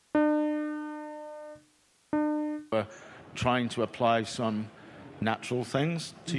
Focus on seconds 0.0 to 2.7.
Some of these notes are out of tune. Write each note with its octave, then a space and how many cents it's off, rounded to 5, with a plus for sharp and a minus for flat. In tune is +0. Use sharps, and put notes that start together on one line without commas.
D4 +45
D4 +45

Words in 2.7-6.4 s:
are trying to apply some natural things to mm-hmm.